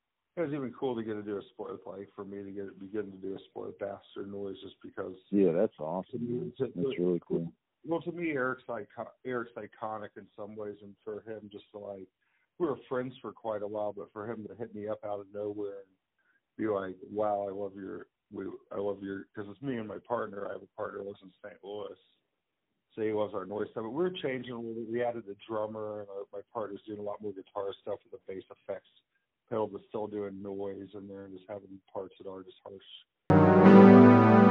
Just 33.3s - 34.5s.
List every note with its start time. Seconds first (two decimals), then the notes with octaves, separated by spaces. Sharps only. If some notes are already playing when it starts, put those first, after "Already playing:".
Already playing: G2 D#3 F#3
33.62 A2 G3 B3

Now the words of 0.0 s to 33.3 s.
it was even cool to get to do a split like for me to get begin to do a split bastard noise just because Yeah, that's awesome. That's, that's really cool. Well to me Eric's like Eric's iconic in some ways and for him just to like we were friends for quite a while, but for him to hit me up out of nowhere and be like, wow, I love your, we, I love your, because it's me and my partner. I have a partner who lives in St. Louis. So he loves our noise stuff. But we are changing. We added a drummer, and our, my partner's doing a lot more guitar stuff with the bass effects pedal, but still doing noise in there, and just having parts that are just harsh